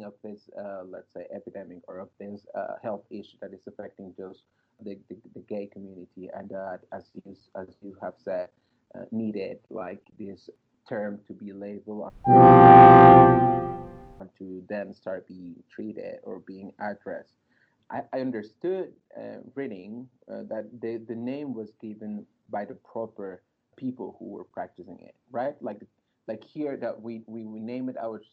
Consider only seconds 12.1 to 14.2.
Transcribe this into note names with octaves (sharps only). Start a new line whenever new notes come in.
C2 B2 F3 G4 G5